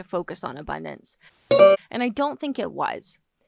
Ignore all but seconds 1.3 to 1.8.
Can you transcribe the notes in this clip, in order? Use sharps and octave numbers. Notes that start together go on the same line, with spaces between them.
C#5
G3 D5